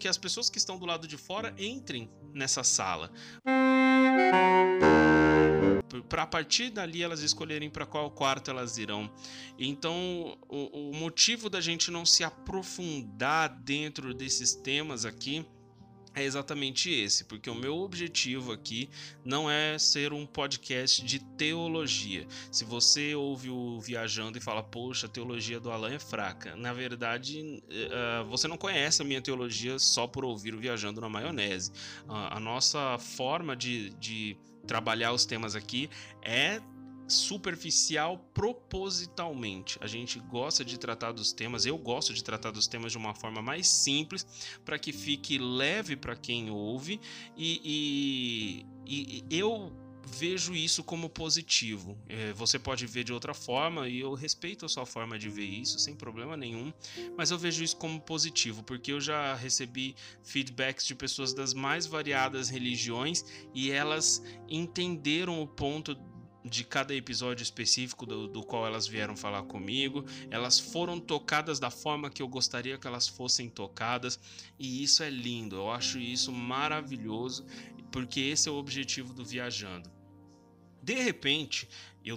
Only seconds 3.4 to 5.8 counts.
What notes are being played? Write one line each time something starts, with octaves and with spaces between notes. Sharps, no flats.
C4
F#4
F#3
D#2
G2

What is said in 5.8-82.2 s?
para a partir dali elas escolherem para qual quarto elas irão. Então, o, o motivo da gente não se aprofundar dentro desses temas aqui é exatamente esse, porque o meu objetivo aqui não é ser um podcast de teologia. Se você ouve o Viajando e fala, poxa, a teologia do Alan é fraca, na verdade, uh, você não conhece a minha teologia só por ouvir o Viajando na Maionese. Uh, a nossa forma de, de trabalhar os temas aqui é superficial propositalmente. A gente gosta de tratar dos temas, eu gosto de tratar dos temas de uma forma mais simples, para que fique leve para quem ouve, e, e, e, eu vejo isso como positivo. É, você pode ver de outra forma, e eu respeito a sua forma de ver isso, sem problema nenhum, mas eu vejo isso como positivo, porque eu já recebi feedbacks de pessoas das mais variadas religiões e elas entenderam o ponto de cada episódio específico do, do, qual elas vieram falar comigo. Elas foram tocadas da forma que eu gostaria que elas fossem tocadas, e isso é lindo. Eu acho isso maravilhoso, porque esse é o objetivo do viajando. De repente, eu